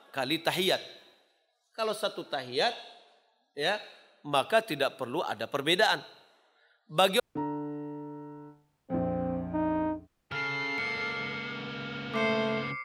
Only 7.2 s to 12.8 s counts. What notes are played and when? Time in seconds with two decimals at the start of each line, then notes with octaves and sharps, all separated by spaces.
7.35 D3 A#5
8.90 A#1 F2 C4
9.53 D#4
10.32 C#3 A4 F6 C7
10.78 C#2 A#3 C#7
12.14 A3 C5 D6 C7 C#7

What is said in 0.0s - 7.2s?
kali tahiyat. Kalau satu tahiyat ya, maka tidak perlu ada perbedaan. Bagi